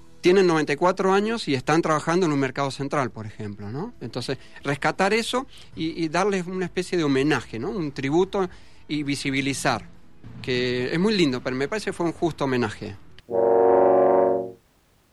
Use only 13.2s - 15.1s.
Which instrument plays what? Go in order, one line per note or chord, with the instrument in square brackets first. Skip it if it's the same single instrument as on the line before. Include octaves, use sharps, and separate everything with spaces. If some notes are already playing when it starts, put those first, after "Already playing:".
[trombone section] F#2 A#2